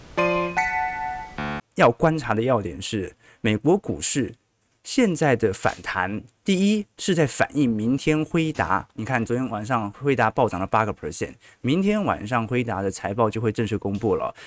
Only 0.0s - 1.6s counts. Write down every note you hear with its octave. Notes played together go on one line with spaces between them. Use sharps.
F3 D5 C6 D#7
F#5 A5 B6 C#7
D2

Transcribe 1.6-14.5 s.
要观察的要点是美国股市。现在的反弹，第一是在反映明天辉达。你看，昨天晚上辉达暴涨了八个 percent，明天晚上辉达的财报就会正式公布了。